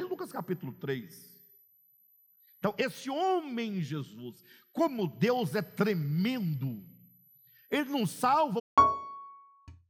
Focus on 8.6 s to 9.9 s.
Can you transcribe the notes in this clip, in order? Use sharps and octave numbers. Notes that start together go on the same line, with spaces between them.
C#6